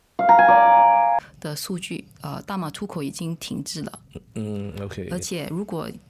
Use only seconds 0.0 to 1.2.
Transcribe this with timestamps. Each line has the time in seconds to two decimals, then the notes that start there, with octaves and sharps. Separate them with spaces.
0.19 F5
0.29 A#5
0.39 G#5
0.48 D5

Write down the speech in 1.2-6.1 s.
的数据，呃大马出口已经停滞了。嗯，OK。而且如果